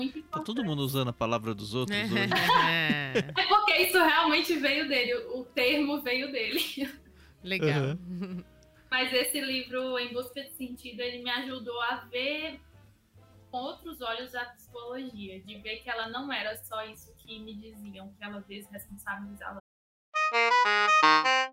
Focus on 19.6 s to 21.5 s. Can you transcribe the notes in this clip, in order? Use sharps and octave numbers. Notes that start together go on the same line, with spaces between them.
D#5
A#3
B4
G#3
D#5
D#3
C4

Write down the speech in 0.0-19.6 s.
muito importantes. Tá todo mundo usando a palavra dos outros hoje. é porque isso realmente veio dele, o termo veio dele. Legal. Uhum. Mas esse livro, Em Busca de Sentido, ele me ajudou a ver com outros olhos a psicologia, de ver que ela não era só isso que me diziam, que ela desresponsabilizava